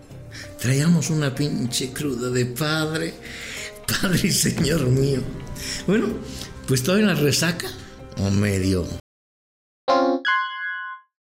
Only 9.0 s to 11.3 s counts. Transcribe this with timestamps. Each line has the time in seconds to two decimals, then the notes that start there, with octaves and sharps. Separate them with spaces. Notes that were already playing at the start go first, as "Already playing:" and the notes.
9.88 C4 C#4 F4
10.25 C6 F#6 G#6